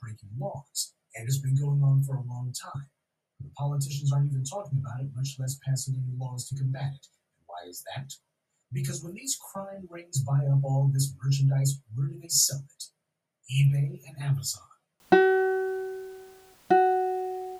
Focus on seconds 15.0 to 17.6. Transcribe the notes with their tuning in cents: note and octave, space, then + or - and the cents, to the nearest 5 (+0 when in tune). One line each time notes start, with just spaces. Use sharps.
F#4 +40
F#4 +5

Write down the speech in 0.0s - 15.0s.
breaking laws, and it's been going on for a long time. The politicians aren't even talking about it, much less passing any laws to combat it. And why is that? Because when these crime rings buy up all this merchandise, where do they sell it? eBay and Amazon.